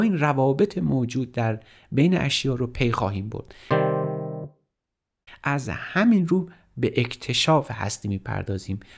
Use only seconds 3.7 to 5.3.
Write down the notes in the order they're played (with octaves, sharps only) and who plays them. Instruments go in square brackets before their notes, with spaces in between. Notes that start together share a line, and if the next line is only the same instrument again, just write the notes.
[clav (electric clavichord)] C3 D#3 G3 C4 C5 D5